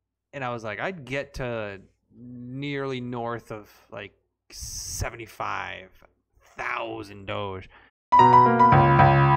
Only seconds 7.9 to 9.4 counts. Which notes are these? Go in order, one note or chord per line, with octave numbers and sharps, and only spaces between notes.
B5
B2 A#5
B5
A#3
B5
C#2
C#2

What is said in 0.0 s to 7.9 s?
and I was like, I'd get to nearly north of like seventy-five thousand Doge.